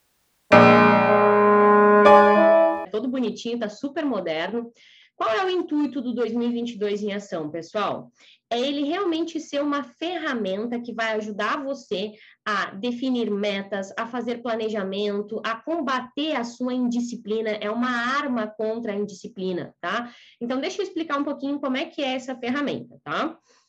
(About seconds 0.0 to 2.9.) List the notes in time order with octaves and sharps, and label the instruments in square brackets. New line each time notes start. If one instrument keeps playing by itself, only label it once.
[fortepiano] A#1 [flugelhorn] G#3
[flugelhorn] G#3
[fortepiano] D5 G#5
[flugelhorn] E4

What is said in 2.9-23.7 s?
Todo bonitinho, tá super moderno. Qual é o intuito do 2022 em ação, pessoal? É ele realmente ser uma ferramenta que vai ajudar você a definir metas, a fazer planejamento, a combater a sua indisciplina. É uma arma contra a indisciplina, tá? Então, deixa eu explicar um pouquinho como é que é essa ferramenta, tá?